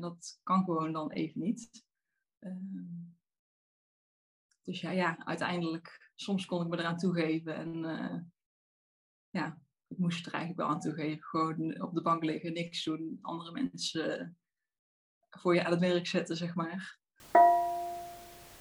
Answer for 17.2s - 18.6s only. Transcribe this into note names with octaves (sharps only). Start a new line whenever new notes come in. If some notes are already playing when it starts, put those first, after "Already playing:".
F4 F5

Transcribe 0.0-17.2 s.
dat kan gewoon dan even niet. Ehm, dus ja, ja, uiteindelijk, soms kon ik me eraan toegeven en uh, ja, ik moest er eigenlijk wel aan toegeven. Gewoon op de bank liggen, niks doen, andere mensen voor je aan het werk zetten, zeg maar.